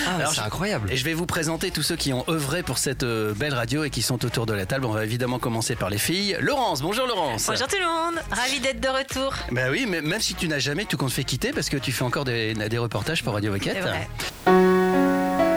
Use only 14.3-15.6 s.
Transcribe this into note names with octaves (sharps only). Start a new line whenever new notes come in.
F#3 F#4
C#4
E4